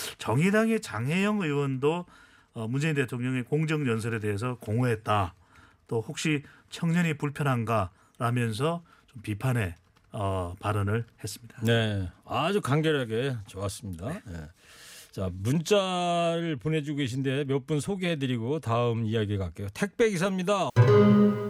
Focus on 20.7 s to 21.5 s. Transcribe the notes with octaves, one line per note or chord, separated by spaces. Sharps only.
B2
C3
G#3